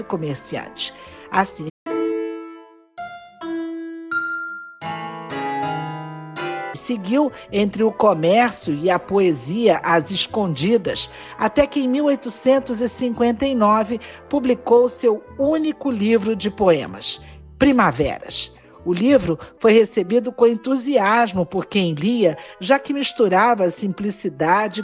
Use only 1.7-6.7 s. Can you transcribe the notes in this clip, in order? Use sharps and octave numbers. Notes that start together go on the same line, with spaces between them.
E4 A4
F5
E4
F6
E3 A3 A#3
C#3 D#4 G#5 B5
D#3 E4
F4 G4 B4 C5 D5 E5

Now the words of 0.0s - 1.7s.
comerciante. Assim